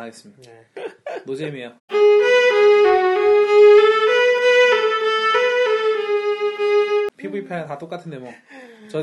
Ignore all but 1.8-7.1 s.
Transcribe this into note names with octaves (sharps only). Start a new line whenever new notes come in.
G#4
B4
G#4
F#4
G#4
G#4
A4
B4
B4
A4
A4
B4
A4
G#4
G#4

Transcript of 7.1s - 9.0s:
PVP 하나 다 똑같은데 뭐저